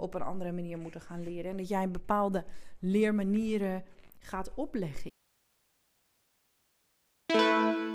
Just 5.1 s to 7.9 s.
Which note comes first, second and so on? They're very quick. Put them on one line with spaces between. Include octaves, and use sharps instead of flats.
E4 A3 B4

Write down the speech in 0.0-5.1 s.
op een andere manier moeten gaan leren en dat jij bepaalde leermanieren gaat opleggen